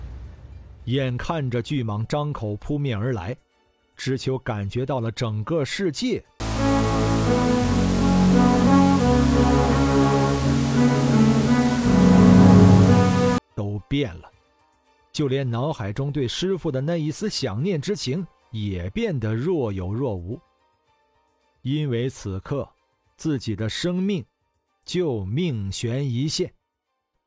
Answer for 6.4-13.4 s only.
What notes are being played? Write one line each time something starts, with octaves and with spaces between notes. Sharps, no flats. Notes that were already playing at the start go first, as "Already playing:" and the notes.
Already playing: A1 A2
C#4
B3
F#1 F#2 C#3
C#4
B3
C#4
C#2 C#3 B3
B3
C#4
D#2 C#3
B3
A3
B3
G#1 F#2 C#3 B3
B3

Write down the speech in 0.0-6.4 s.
眼看着巨蟒张口扑面而来，知秋感觉到了整个世界。